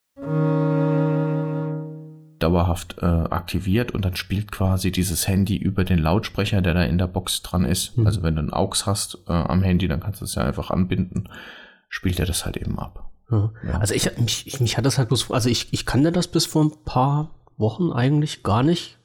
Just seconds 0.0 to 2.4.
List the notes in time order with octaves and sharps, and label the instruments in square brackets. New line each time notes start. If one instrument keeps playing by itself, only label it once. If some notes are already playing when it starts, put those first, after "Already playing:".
[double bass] D#3 C#4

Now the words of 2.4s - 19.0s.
dauerhaft äh, aktiviert und dann spielt quasi dieses Handy über den Lautsprecher, der da in der Box dran ist. Mhm. Also wenn du einen AUX hast äh, am Handy, dann kannst du es ja einfach anbinden, spielt er das halt eben ab. Ja. Ja. Also ich, mich, mich hat das halt bloß, also ich, ich kannte das bis vor ein paar Wochen eigentlich gar nicht.